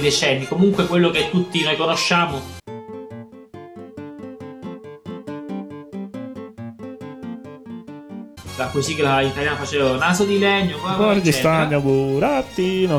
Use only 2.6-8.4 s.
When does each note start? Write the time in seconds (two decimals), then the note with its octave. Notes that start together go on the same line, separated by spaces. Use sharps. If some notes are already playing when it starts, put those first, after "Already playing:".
2.67 A#2 A4
2.88 A3 C4
3.10 A#2
3.32 A3 C4
3.54 D3 F4
3.76 A3 C4
3.97 D3 D4
4.19 A3 C4
4.40 D3 C4
4.62 F3 A3 C4
4.84 D3
5.06 F3 A3 C4
5.27 D3 D4
5.49 G3 C4
5.70 D3
5.93 G3 C4
6.14 A#2 C4
6.35 A3 C4
6.58 A#2
6.79 A3 C4
7.01 D3 C4
7.23 F3 A#3
7.44 D3
7.66 F3 A#3
7.87 D3 D4
8.09 G3 A#3